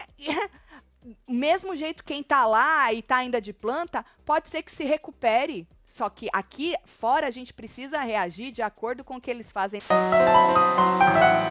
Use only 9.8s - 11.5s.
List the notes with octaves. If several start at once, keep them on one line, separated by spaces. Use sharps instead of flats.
F#3 D#5
E5
C4
A5
B5
C4
D#6
F#3 C6
G5
A1
E5
F#5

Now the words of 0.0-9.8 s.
É, mesmo jeito quem tá lá e tá ainda de planta, pode ser que se recupere. Só que aqui fora a gente precisa reagir de acordo com o que eles fazem